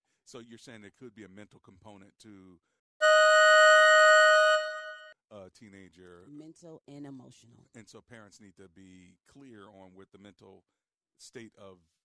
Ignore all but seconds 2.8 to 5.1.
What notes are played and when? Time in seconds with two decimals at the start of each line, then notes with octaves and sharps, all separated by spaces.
3.02 D#5 F#6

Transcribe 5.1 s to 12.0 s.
a teenager, Mental and emotional. and so parents need to be clear on what the mental state of